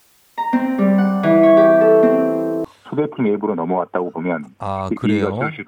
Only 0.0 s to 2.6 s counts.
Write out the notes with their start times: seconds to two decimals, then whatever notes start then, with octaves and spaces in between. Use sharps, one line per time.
0.38 A#5
0.53 C4
0.78 G3
0.98 F#5
1.23 E3
1.43 C#5
1.57 G4
1.81 A4
2.03 C4